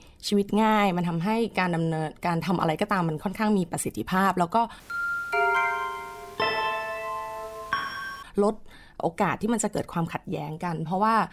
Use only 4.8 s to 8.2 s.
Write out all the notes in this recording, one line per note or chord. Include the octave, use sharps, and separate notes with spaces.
F6
G4 G#4 F5 A#5 F6 D7
C6 G6 C7 D7
A4 E5 A5 C6
C#6 G6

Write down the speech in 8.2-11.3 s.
ลดโอกาสที่มันจะเกิดความขัดแย้งกัน เพราะว่า